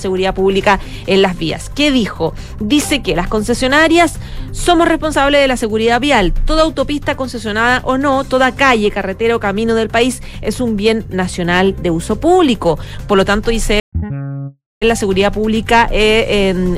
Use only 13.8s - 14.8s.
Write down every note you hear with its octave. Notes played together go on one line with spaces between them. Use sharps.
E2
G#3
C#3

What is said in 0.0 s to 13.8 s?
seguridad pública en las vías. ¿Qué dijo? Dice que las concesionarias somos responsables de la seguridad vial. Toda autopista concesionada o no, toda calle, carretera o camino del país es un bien nacional de uso público. Por lo tanto, dice